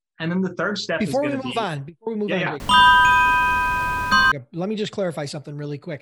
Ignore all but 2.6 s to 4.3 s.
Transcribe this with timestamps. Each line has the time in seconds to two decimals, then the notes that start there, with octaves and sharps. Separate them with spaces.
2.69 B5 D#6 G6 G7
3.05 D#7
4.12 C6 D#6 G6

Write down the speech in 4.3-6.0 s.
yeah. let me just clarify something really quick.